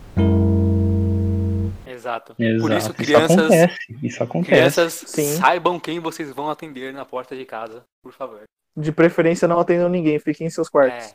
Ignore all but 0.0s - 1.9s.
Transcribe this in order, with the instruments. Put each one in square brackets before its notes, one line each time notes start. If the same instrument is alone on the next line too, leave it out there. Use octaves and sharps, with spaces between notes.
[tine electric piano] F#2 G#3 E4 A#4